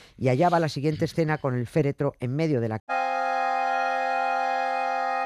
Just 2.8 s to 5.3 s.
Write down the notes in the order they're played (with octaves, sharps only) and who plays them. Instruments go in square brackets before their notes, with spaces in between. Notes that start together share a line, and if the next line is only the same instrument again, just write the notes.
[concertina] C4 D#5 F5 G#5